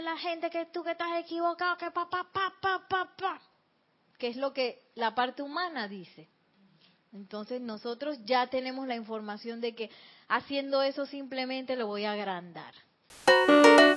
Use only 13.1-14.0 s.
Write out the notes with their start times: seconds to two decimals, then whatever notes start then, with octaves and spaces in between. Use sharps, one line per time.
13.27 F#4 C5 A#5 B5
13.48 D4 A#4
13.64 F#4 A4 A#4
13.78 F#4 E5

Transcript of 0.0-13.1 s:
a la gente que tú que estás equivocado, que pa, pa, pa, pa, pa, pa que es lo que la parte humana dice. Entonces nosotros ya tenemos la información de que haciendo eso simplemente lo voy a agrandar,